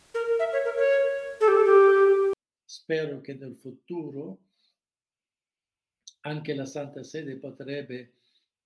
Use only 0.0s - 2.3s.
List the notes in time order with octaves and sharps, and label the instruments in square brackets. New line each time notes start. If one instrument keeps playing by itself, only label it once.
[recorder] A#4
E5
C#5
A#4
C#5
A4
G4
A4
G4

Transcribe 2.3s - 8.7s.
spero che nel futuro anche la Santa Sede potrebbe